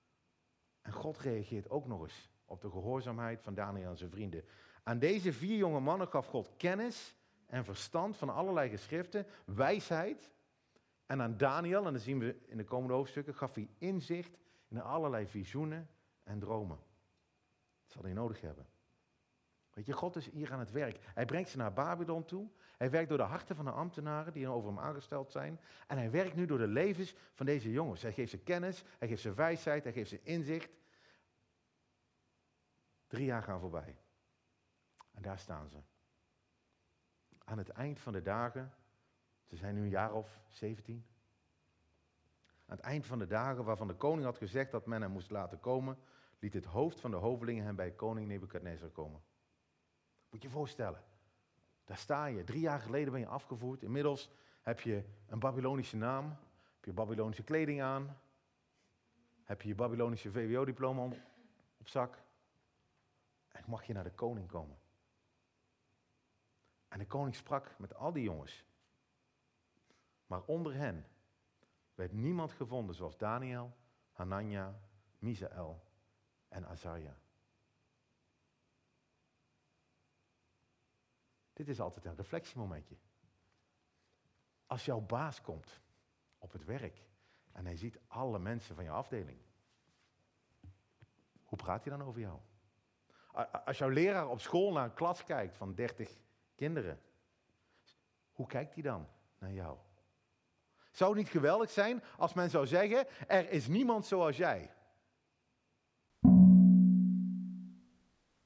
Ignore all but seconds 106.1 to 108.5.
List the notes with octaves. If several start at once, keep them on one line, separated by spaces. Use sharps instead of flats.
F#3 B3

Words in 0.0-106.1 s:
En God reageert ook nog eens op de gehoorzaamheid van Daniel en zijn vrienden. Aan deze vier jonge mannen gaf God kennis en verstand van allerlei geschriften, wijsheid. En aan Daniel, en dat zien we in de komende hoofdstukken, gaf hij inzicht in allerlei visioenen en dromen. Dat zal hij nodig hebben. Weet je, God is hier aan het werk. Hij brengt ze naar Babylon toe. Hij werkt door de harten van de ambtenaren die over hem aangesteld zijn. En hij werkt nu door de levens van deze jongens. Hij geeft ze kennis, hij geeft ze wijsheid, hij geeft ze inzicht. Drie jaar gaan voorbij. En daar staan ze. Aan het eind van de dagen, ze zijn nu een jaar of 17. Aan het eind van de dagen waarvan de koning had gezegd dat men hem moest laten komen, liet het hoofd van de hovelingen hem bij koning Nebukadnezar komen. Moet je je voorstellen. Daar sta je. Drie jaar geleden ben je afgevoerd. Inmiddels heb je een Babylonische naam. Heb je Babylonische kleding aan. heb je je Babylonische VWO-diploma op zak en mag je naar de koning komen. En de koning sprak met al die jongens. Maar onder hen werd niemand gevonden zoals Daniel, Hanania, Misaël en Azaria. Dit is altijd een reflectiemomentje. Als jouw baas komt op het werk en hij ziet alle mensen van je afdeling, hoe praat hij dan over jou? Als jouw leraar op school naar een klas kijkt van 30 kinderen, hoe kijkt hij dan naar jou? Zou het niet geweldig zijn als men zou zeggen: Er is niemand zoals jij?